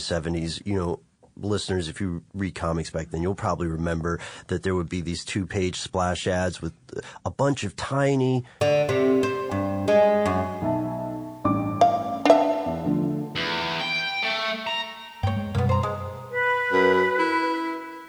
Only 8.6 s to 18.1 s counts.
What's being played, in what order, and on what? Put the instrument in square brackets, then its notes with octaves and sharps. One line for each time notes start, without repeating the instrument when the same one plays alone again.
[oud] D3
C3
C5
G2
G#3
F#2
[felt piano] B1 E5 A5
A1 G2 D6
[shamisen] F5
[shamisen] D4 E5 [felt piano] B4 F#5 A5
[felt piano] E2
D3 F3 A3
[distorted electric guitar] E2
G5
A3
A#5
[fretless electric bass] G2 A3 [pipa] C#5 G5
[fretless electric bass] G#3
[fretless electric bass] F#2 B2 G3 [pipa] A#3 B3
[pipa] C5 A#5
G#3
[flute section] B4
[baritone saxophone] F#2
E4